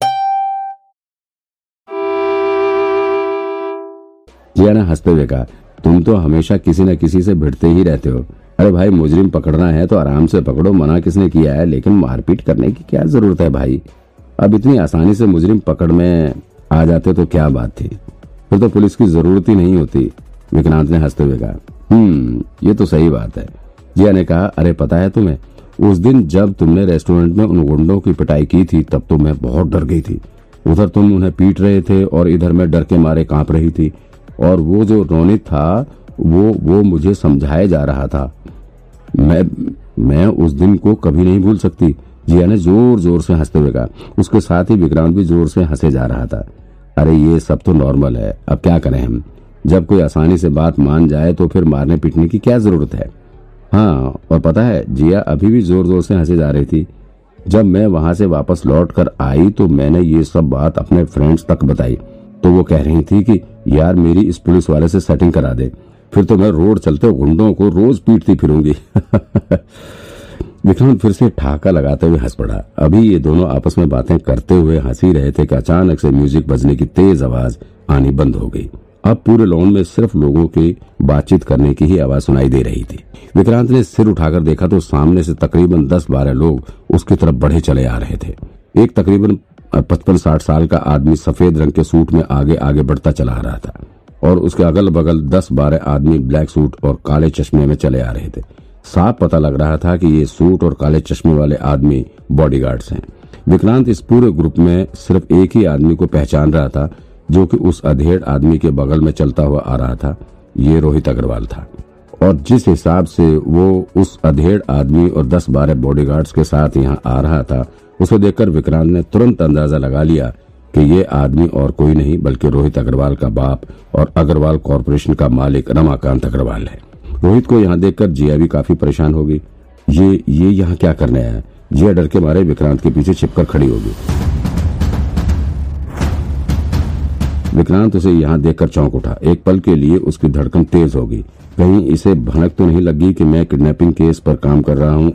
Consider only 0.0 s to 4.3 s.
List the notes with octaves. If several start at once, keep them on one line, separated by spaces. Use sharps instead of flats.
G5
E4 G4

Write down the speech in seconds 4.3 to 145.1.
जिया ने हँसते हुए कहा, तुम तो हमेशा किसी न किसी से भिड़ते ही रहते हो। अरे भाई, मुजरिम पकड़ना है तो आराम से पकड़ो, मना किसने किया है, लेकिन मारपीट करने की क्या ज़रूरत है भाई? अब इतनी आसानी से मुजरिम पकड़ में आ जाते तो क्या बात थी? फिर तो पुलिस की ज़रूरत ही नहीं होती, विक्रांत ने हँसते हुए कहा। हम्म ये तो सही बात है। जिया ने कहा, अरे, पता है तुम्हें, उस दिन जब तुमने रेस्टोरेंट में उन गुंडों की पिटाई की थी, तब तो मैं बहुत डर गई थी। उधर तुम उन्हें पीट रहे थे और इधर मैं डर के मारे काँप रही थी। और वो जो रोनित था, वो वो मुझे समझाया जा रहा था। मैं मैं उस दिन को कभी नहीं भूल सकती। जिया ने ज़ोर ज़ोर से हँसते हुए कहा। उसके साथ ही विक्रांत भी ज़ोर से हंसे जा रहा था। अरे, ये सब तो नॉर्मल है। अब क्या करें हम? जब कोई आसानी से बात मान जाए तो फिर मारने पीटने की क्या ज़रूरत है? हाँ और पता है, जिया अभी भी ज़ोर ज़ोर से हंसे जा रही थी। जब मैं वहाँ से वापस लौट कर आई तो मैंने ये सब बात अपने फ्रेंड्स तक बताई। तो वो कह रही थी कि, यार, मेरी इस पुलिस वाले से सेटिंग करा दे। फिर तो मैं रोड चलते गुंडों को रोज पीटती फिरूँगी। विक्रांत फिर से ठाका लगाते हुए हंस पड़ा। अभी ये दोनों आपस में बातें करते हुए हँसी रहे थे कि अचानक से म्यूज़िक बजने की तेज आवाज़ आनी बंद हो गई। अब पूरे लॉन में सिर्फ़ लोगों की बातचीत करने की ही आवाज़ सुनाई दे रही थी। विक्रांत ने सिर उठाकर देखा तो सामने से तकरीबन दस बारह लोग उसकी तरफ़ बढ़े चले आ रहे थे। एक तकरीबन पचपन साठ साल का आदमी सफ़ेद रंग के सूट में आगे आगे बढ़ता चला आ रहा था और उसके अगल बगल दस बारह आदमी ब्लैक सूट और काले चश्मे में चले आ रहे थे। साफ़ पता लग रहा था कि ये सूट और काले चश्मे वाले आदमी बॉडीगार्ड्स हैं। विक्रांत इस पूरे ग्रुप में सिर्फ़ एक ही आदमी को पहचान रहा था, जो कि उस अधेड़ आदमी के बगल में चलता हुआ आ रहा था। ये रोहित अग्रवाल था। और जिस हिसाब से वो उस अधेड़ आदमी और दस बारह बॉडीगार्ड्स के साथ यहाँ आ रहा था, उसे देखकर विक्रांत ने तुरंत अंदाज़ा लगा लिया कि ये आदमी और कोई नहीं, बल्कि रोहित अग्रवाल का बाप और अग्रवाल कॉरपोरेशन का मालिक रमाकांत अग्रवाल है। रोहित को यहाँ देखकर जिया भी काफ़ी परेशान होगी ये ये यहाँ क्या करने आया? जिया डर के मारे विक्रांत के पीछे छिपकर खड़ी होगी विक्रांत उसे यहाँ देखकर चौंक उठा। एक पल के लिए उसकी धड़कन तेज होगी कहीं इसे भनक तो नहीं लगी कि मैं किडनैपिंग केस पर काम कर रहा हूँ